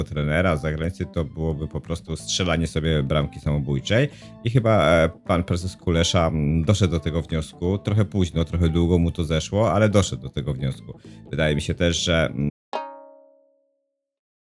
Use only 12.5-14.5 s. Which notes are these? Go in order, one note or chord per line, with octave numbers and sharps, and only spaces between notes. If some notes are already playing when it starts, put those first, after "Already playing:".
C#4 D#4